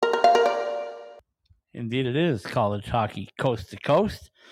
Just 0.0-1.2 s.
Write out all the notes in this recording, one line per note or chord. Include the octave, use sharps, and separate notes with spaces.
A#4
A#4
F5
A#4
D5